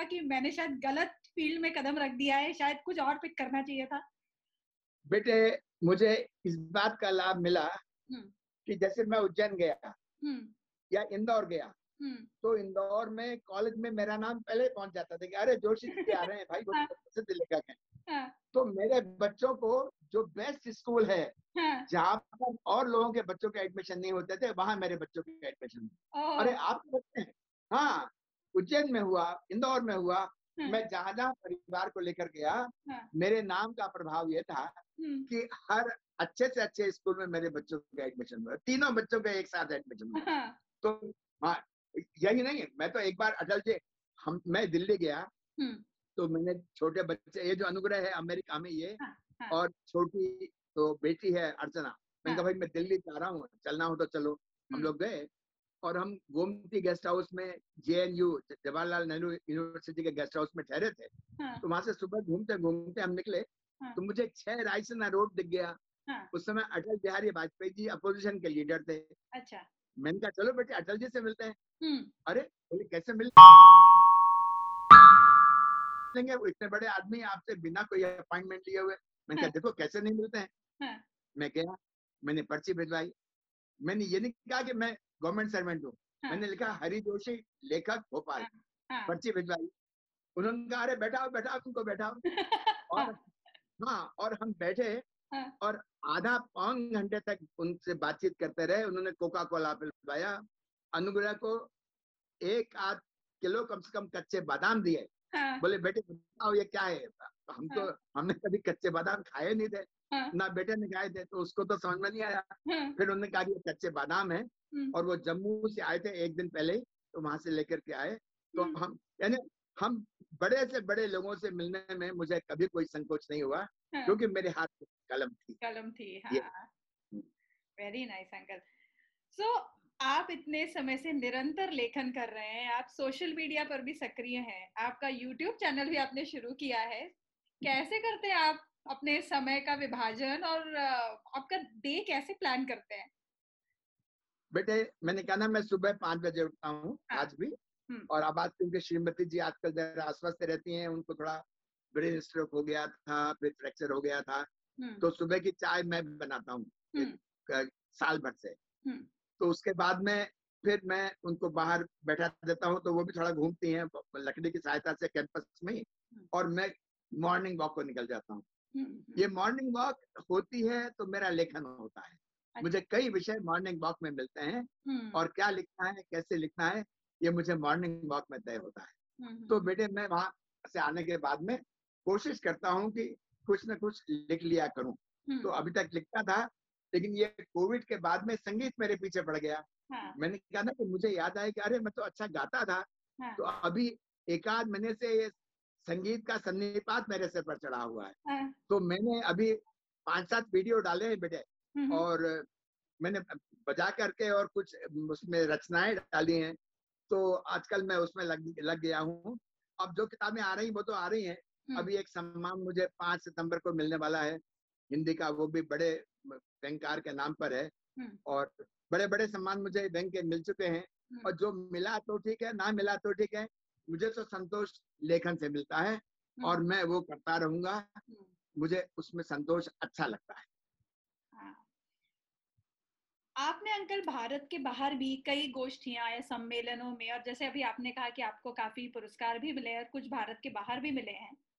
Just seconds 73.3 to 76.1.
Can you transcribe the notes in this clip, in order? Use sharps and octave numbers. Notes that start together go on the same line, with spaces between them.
A#5 C#6
D6 E6 F6 G#6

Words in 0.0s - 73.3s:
कि मैंने शायद गलत फ़ील्ड में कदम रख दिया है शायद कुछ और पिक करना चाहिए था बेटे मुझे इस बात का लाभ मिला हम्म। कि जैसे मैं उज्जैन गया हम्म। या इंदौर गया हम्म। तो इंदौर में कॉलेज में मेरा नाम पहले पहुँच जाता था कि अरे जोशी जी आ रहे हैं भाई बहुत प्रसिद्ध लेखक हैं हाँ। तो मेरे बच्चों को जो बेस्ट स्कूल है हाँ। जहाँ पर और लोगों के बच्चों के एडमिशन नहीं होते थे वहाँ मेरे बच्चों के एडमिशन अरे आप बच्चे हैं हाँ उज्जैन में हुआ इंदौर में हुआ हाँ। मैं जहाँ जहाँ परिवार को लेकर गया मेरे नाम का प्रभाव ये था हम्म। कि हर अच्छे से अच्छे स्कूल में मेरे बच्चों का एडमिशन हुआ तीनों बच्चों का एक साथ एडमिशन हुआ तो हाँ यही नहीं मैं तो एक बार अटल जी हम मैं दिल्ली गया हम्म। तो मैंने छोटे बच्चे ये जो अनुग्रह है अमेरिका में ये हाँ, हाँ. और छोटी तो बेटी है अर्चना मैंने कहा हाँ। भाई मैं दिल्ली जा रहा हूँ चलना हो तो चलो हम हम्म। लोग गए और हम गोमती गेस्ट हाउस में J N U Jawaharlal Nehru university के गेस्ट हाउस में ठहरे थे हाँ. तो वहाँ से सुबह घूमते घूमते हम निकले हाँ. तो मुझे छह रायसना रोड दिख गया हाँ. उस समय अटल बिहारी वाजपेयी जी अपोजिशन के लीडर थे अच्छा मैंने कहा चलो बेटे अटल जी से मिलते हैं हम्म। अरे बोले कैसे मिल